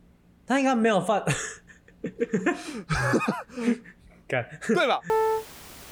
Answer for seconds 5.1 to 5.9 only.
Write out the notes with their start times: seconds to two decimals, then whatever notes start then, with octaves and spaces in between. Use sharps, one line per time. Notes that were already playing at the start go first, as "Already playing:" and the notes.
Already playing: A4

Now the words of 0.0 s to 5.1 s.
他应该没有犯，干对吧？